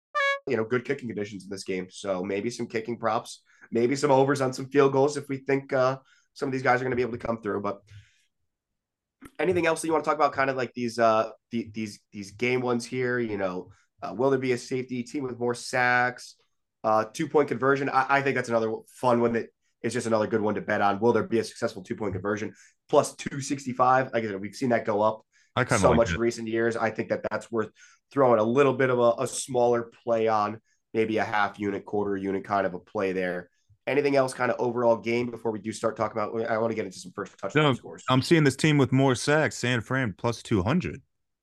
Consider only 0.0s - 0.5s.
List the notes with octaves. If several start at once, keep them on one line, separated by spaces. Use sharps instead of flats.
D5
C#5